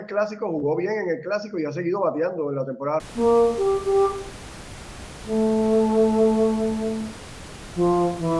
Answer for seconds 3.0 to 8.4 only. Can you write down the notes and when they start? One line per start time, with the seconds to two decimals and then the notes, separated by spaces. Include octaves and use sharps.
3.15 A#3
3.58 G4
3.86 G4
5.25 A3
7.75 F3
8.18 E3